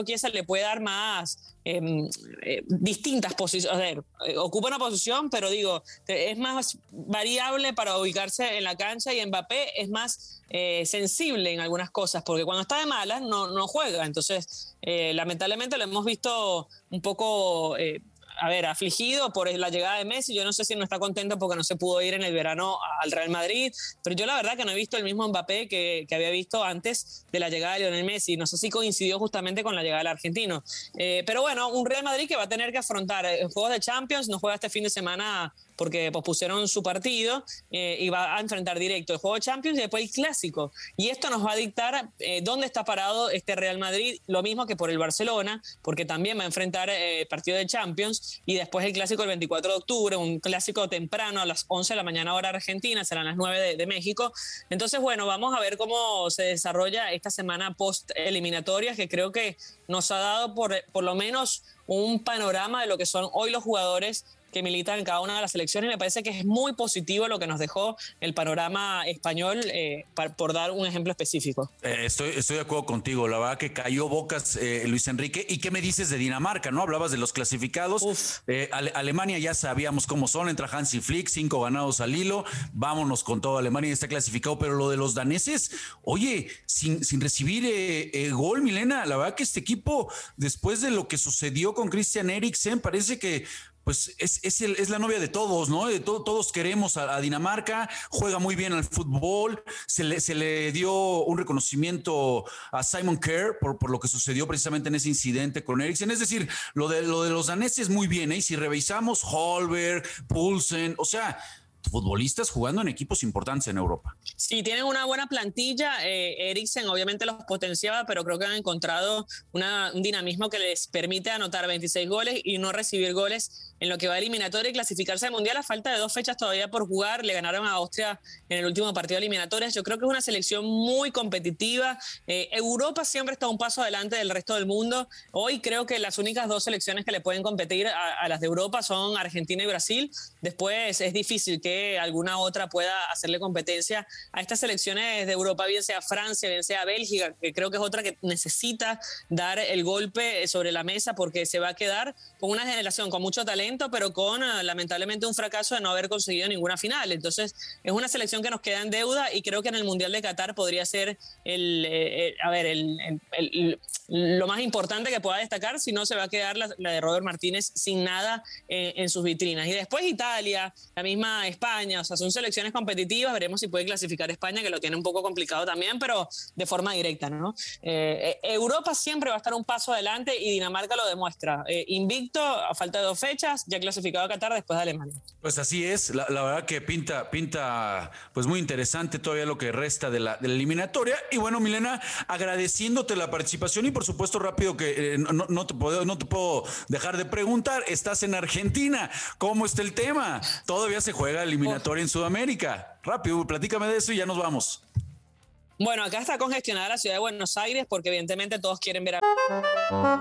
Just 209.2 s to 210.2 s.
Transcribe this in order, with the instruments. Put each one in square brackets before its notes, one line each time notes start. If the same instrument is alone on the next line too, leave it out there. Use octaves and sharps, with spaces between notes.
[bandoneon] G#4
C5
G3
D5
E5
G2
C#4